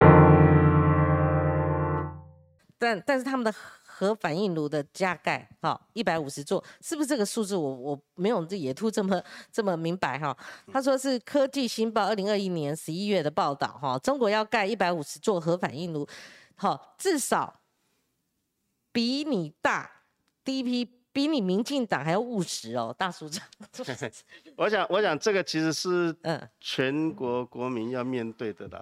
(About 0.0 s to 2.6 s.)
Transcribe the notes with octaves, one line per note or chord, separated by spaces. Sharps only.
F2 D3 D#3 F3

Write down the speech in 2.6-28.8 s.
但但是他们的核反应炉的加盖，哈，一百五十座，是不是这个数字？我我没有这野兔这么这么明白哈。他说是科技新报二零二一年十一月的报道哈，中国要盖一百五十座核反应炉，好，至少比你大第一批，比你民进党还要务实哦，大署长。我想我想这个其实是嗯全国国民要面对的了。